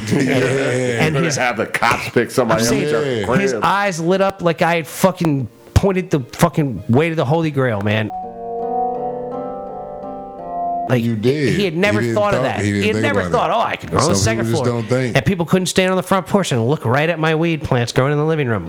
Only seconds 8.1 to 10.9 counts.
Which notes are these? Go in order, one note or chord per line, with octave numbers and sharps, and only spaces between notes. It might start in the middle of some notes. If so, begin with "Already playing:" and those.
Already playing: F#3
A#2
F#3 B3
D3
G3 C4
D3
G3 C4
F3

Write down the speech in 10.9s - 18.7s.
Like You did. He had never He thought of that. he He, had never thought, it. "Oh, I could grow on the second floor." And people couldn't stand on the front porch and look right at my weed plants growing in the living room.